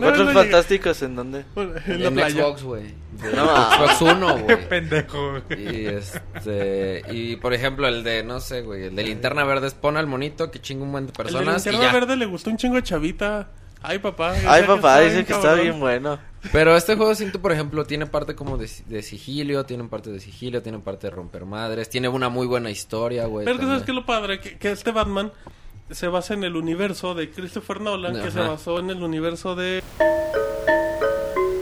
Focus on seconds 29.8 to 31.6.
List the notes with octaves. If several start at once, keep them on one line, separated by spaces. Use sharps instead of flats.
E4 D#5
A4 C#5
E4 D#5
A4 C#5
F#4